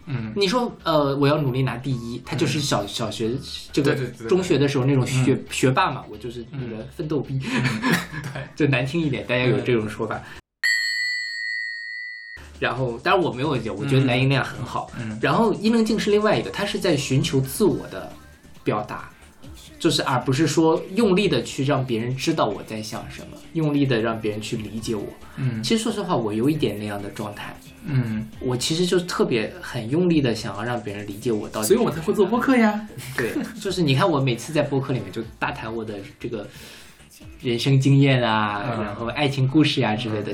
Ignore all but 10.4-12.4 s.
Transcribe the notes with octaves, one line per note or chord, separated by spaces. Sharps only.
A#6 B6